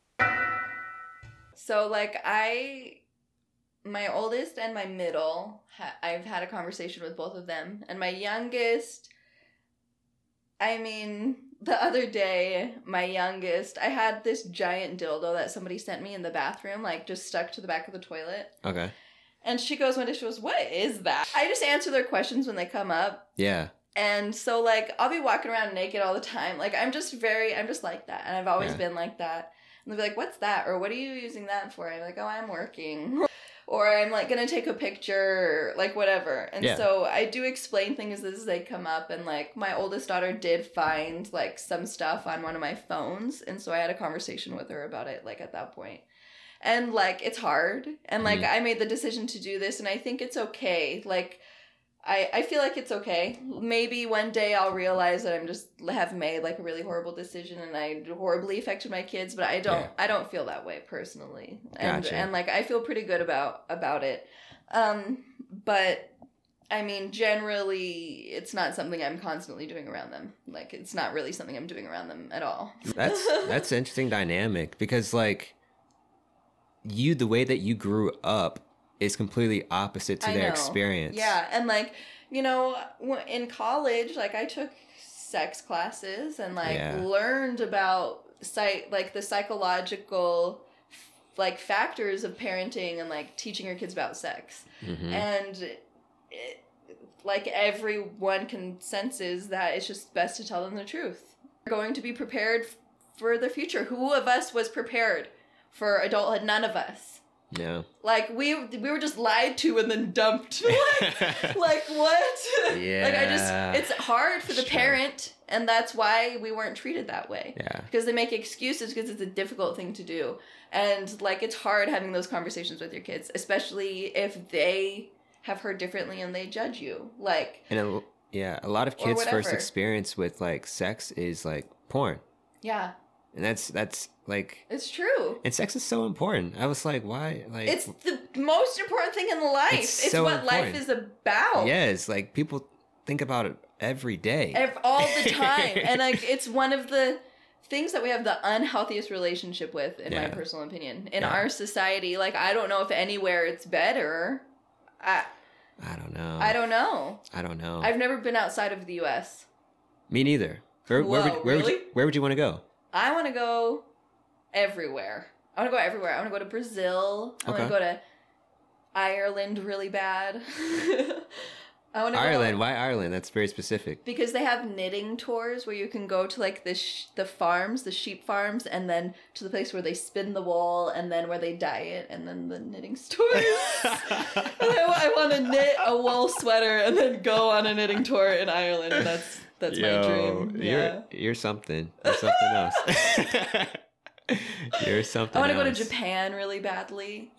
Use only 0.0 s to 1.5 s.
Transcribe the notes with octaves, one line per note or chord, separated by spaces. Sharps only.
E6 F#6 A#6 B6 D7